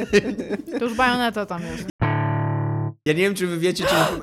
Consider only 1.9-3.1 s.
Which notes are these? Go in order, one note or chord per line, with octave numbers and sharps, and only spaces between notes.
A2 D3